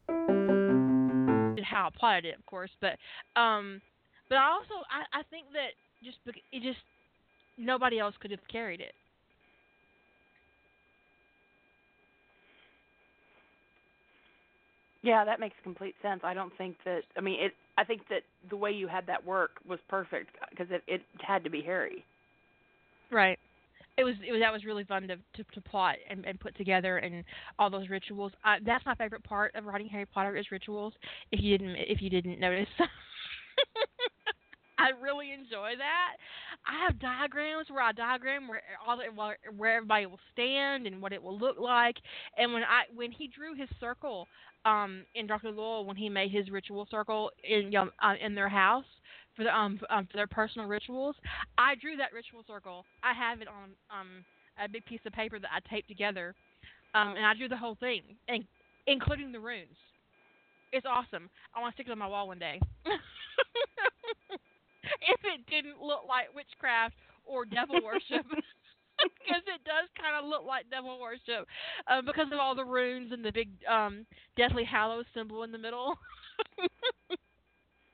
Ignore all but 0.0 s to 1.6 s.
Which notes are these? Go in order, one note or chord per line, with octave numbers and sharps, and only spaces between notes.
E4
G3
G3
C3
C3
C3
A2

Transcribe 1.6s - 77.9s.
how I plotted it, of course. But um, but I also I, I think that just it just nobody else could have carried it. Yeah, that makes complete sense. I don't think that. I mean, it. I think that the way you had that work was perfect because it it had to be Harry. Right. It was it was that was really fun to to, to plot and, and put together and all those rituals. Uh, that's my favorite part of writing Harry Potter is rituals. If you didn't if you didn't notice. I really enjoy that. I have diagrams where I diagram where all the, where everybody will stand and what it will look like. And when I when he drew his circle um in Dr. Lowell when he made his ritual circle in um, uh, in their house for the um, um for their personal rituals, I drew that ritual circle. I have it on um a big piece of paper that I taped together. Um and I drew the whole thing and including the runes. It's awesome. I want to stick it on my wall one day. if it didn't look like witchcraft or devil worship. because it does kind of look like devil worship um, because of all the runes and the big um, Deathly Hallows symbol in the middle.